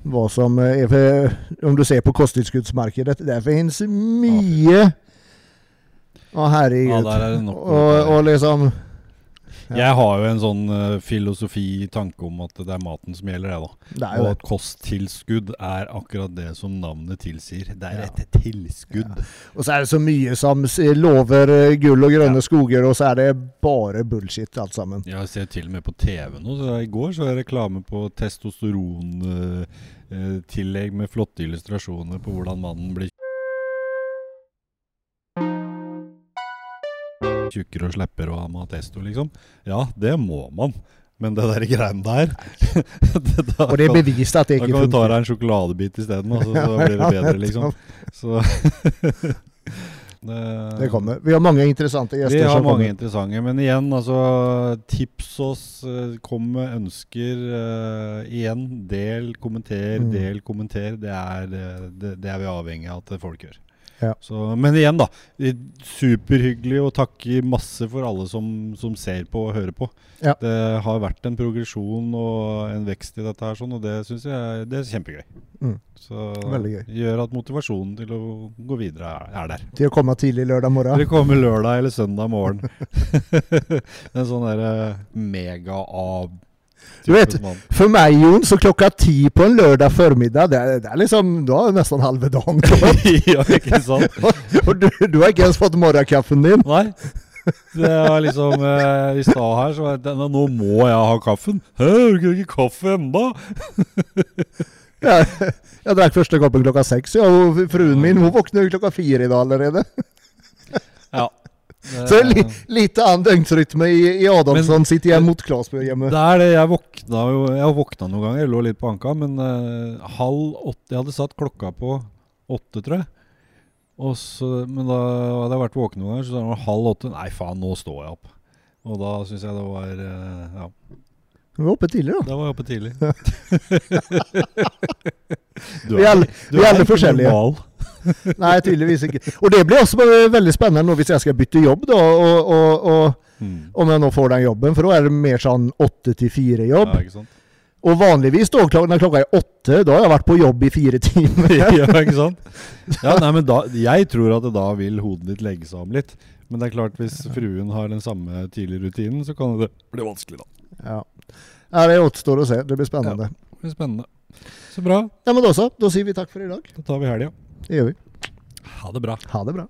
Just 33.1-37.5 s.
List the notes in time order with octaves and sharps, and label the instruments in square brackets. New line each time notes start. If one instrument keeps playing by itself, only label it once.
[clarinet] C5
[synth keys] F3 D#4
F#5 B5 F#6
D5
D2 A2 G4 C5 C#6